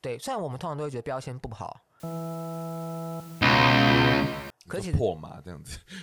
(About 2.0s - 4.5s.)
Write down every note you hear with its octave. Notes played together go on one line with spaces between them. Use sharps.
E3
C#2 B2 B3 G6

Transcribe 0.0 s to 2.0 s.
对，虽然我们通常都会觉得标签不好，